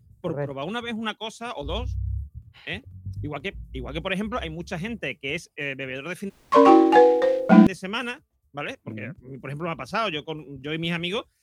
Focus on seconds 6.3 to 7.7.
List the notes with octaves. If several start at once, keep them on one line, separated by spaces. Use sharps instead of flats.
C#4 A#4 D5 C6 C#6
E4 F#4 G5 C#6
B4 F#5 G#5
C5
F#3 G#3 A3 D4 E4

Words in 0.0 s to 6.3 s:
por Correcto. probar una vez una cosa o dos, ¿eh? Igual que, igual que, por ejemplo, hay mucha gente que es eh, bebedor de fin